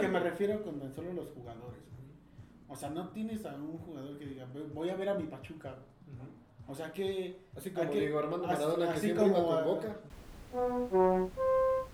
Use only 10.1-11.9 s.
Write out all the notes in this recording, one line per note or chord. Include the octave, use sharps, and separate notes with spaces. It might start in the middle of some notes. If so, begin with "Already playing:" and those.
B3
F#3
C5